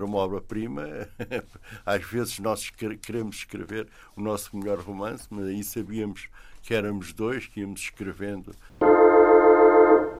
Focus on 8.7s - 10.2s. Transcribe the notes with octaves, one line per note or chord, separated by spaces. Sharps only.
D#4 F4 A4 C5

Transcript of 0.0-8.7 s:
uma obra-prima. Às vezes nós queremos escrever o nosso melhor romance, mas aí sabíamos que éramos dois, que íamos escrevendo